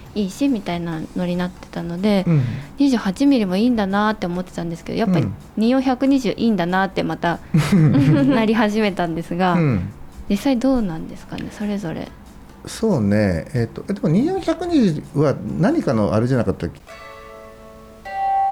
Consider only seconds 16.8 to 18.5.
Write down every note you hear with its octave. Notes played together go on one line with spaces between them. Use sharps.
A3 C#5 E5 D6
G4 C#5 D5